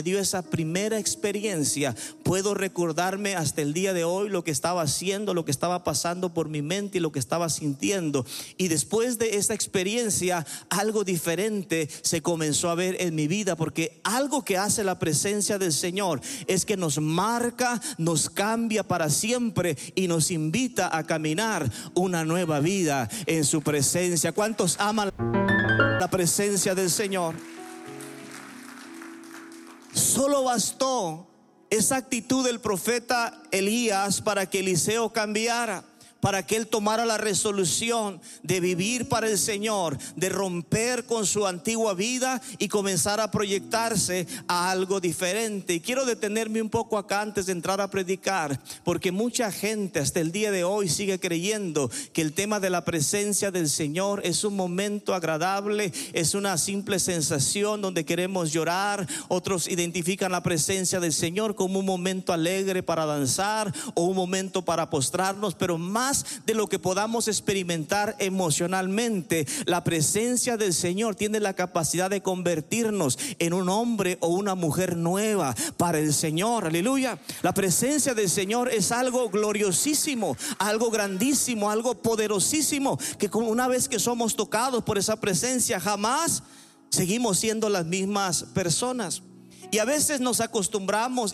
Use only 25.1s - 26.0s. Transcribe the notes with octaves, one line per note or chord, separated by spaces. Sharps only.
A#2
G3
A2 A6
G#6
A2 G6
C#4 F6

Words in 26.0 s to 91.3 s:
la presencia del Señor? Solo bastó esa actitud del profeta Elías para que Eliseo cambiara para que él tomara la resolución de vivir para el Señor, de romper con su antigua vida y comenzar a proyectarse a algo diferente. Y quiero detenerme un poco acá antes de entrar a predicar, porque mucha gente hasta el día de hoy sigue creyendo que el tema de la presencia del Señor es un momento agradable, es una simple sensación donde queremos llorar. Otros identifican la presencia del Señor como un momento alegre para danzar o un momento para postrarnos, pero más de lo que podamos experimentar emocionalmente. La presencia del Señor tiene la capacidad de convertirnos en un hombre o una mujer nueva para el Señor. Aleluya. La presencia del Señor es algo gloriosísimo, algo grandísimo, algo poderosísimo, que una vez que somos tocados por esa presencia, jamás seguimos siendo las mismas personas. Y a veces nos acostumbramos